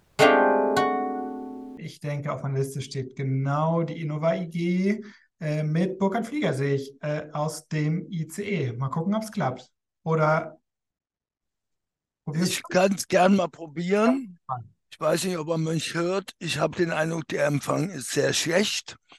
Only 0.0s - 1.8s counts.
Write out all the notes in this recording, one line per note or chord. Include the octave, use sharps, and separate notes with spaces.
G#3 A3 C4 D4 F4 G4
F#4